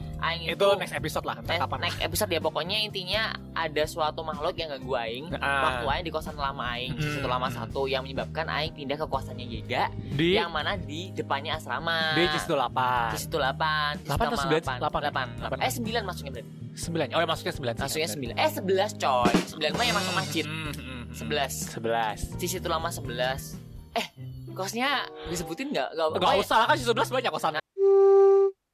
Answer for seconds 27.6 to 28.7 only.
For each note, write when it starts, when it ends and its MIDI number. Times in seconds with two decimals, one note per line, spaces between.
27.78 28.46 67